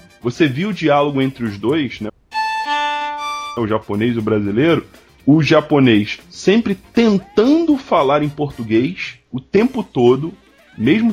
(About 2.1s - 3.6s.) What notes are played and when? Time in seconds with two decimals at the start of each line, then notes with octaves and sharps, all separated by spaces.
2.33 A5
2.68 D4
3.19 D6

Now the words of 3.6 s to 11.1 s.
o japonês e o brasileiro, o japonês sempre tentando falar em português o tempo todo, mesmo